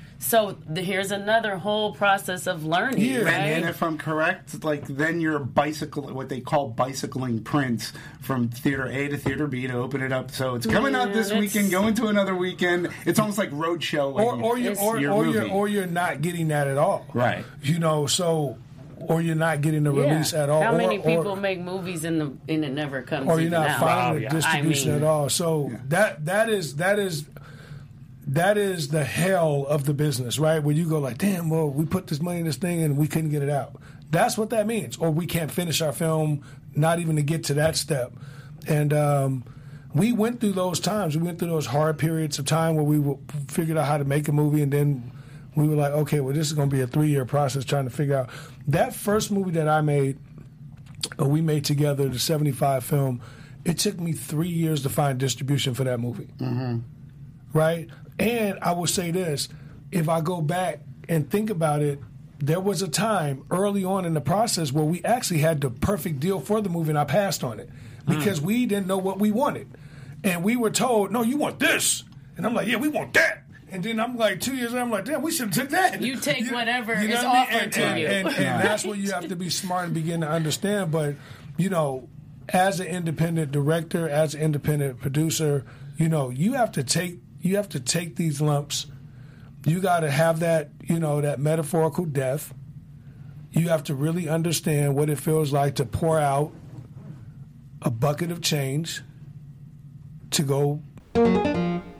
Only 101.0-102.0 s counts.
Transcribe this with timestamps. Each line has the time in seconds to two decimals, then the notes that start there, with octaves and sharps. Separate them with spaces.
101.15 A#3
101.25 F#3
101.35 G#4
101.45 D4
101.54 F3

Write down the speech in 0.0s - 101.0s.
So the, here's another whole process of learning, Yeah. right? And if I'm correct, like then you're bicycle, what they call bicycling prints from theater A to theater B to open it up. So it's coming out this weekend, going to another weekend. It's almost like roadshow. or or you It's or, your or you're or you're not getting that at all. Right. You know, so or you're not getting the Yeah. release at all. How or, many or- people make movies and the and it never comes? or you're even not out? finding Wow, the yeah. distribution I mean- at all. So that that is that is that is the hell of the business, right? Where you go like, damn, well, we put this money in this thing and we couldn't get it out. That's what that means. Or we can't finish our film, not even to get to that step. And um, we went through those times. We went through those hard periods of time where we figured out how to make a movie, and then we were like, okay, well, this is going to be a three year process trying to figure out. That first movie that I made, uh, we made together, the 75 film, it took me three years to find distribution for that movie. Right? And I will say this if I go back and think about it, there was a time early on in the process where we actually had the perfect deal for the movie and I passed on it because hmm. we didn't know what we wanted. And we were told, no, you want this. And I'm like, yeah, we want that. And then I'm like, two years later, I'm like, damn, we should have took that. You take whatever know is what offered And- to and- you. And, and that's where you have to be smart and begin to understand. But, you know, as an independent director, as an independent producer, you know, you have to take you have to take these lumps. You got to have that, you know, that metaphorical death. You have to really understand what it feels like to pour out a bucket of change to go